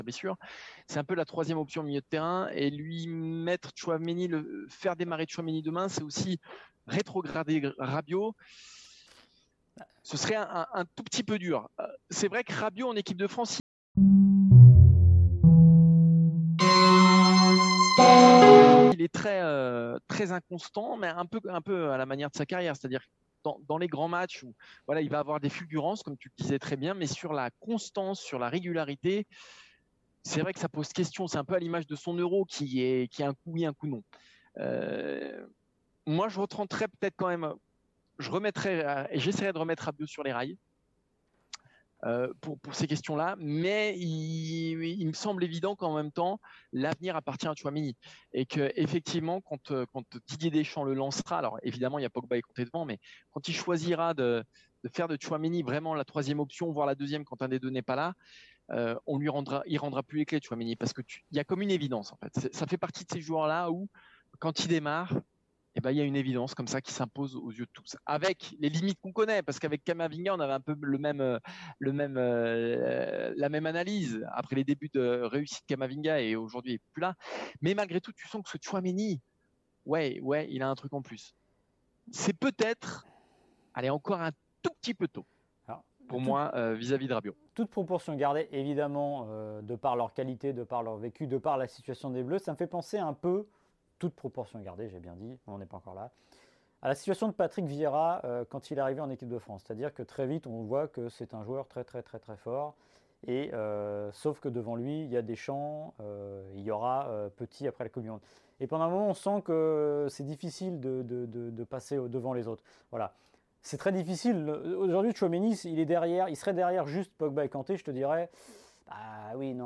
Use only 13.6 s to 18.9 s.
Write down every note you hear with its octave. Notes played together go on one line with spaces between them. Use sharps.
G3
B2
F2
E3
F#3 C6
F3 B3 C#4
D3 E3 G#4